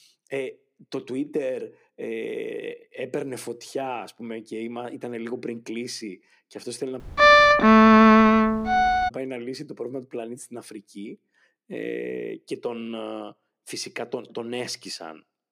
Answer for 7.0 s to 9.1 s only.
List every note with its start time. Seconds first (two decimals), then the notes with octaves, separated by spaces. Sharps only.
7.19 D5
7.63 A3
8.68 F#5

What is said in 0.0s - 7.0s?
Ε, το Twitter ε, έπαιρνε φωτιά ας πούμε και είμα, ήταν λίγο πριν κλείσει και αυτός θέλει να